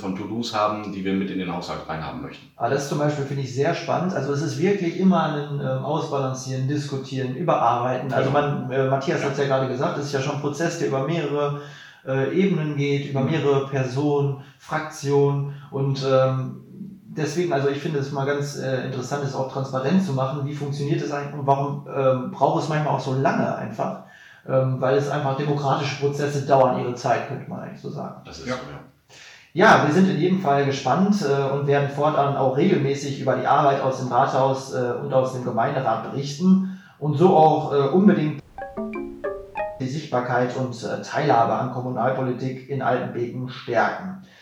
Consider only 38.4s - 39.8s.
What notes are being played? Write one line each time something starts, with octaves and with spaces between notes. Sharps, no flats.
C#5 G5
A3 G4
C#4 F4 D7
G4 G#4 C#5 D5
D#5 G#5 A5